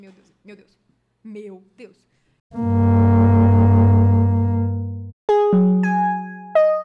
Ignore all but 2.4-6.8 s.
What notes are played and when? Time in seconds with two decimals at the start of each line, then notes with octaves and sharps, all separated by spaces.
2.56 G2 A#3
5.29 G#4
5.53 F#3
5.83 G#5
6.55 D#5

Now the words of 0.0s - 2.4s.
Meu Deus, meu Deus. Meu Deus.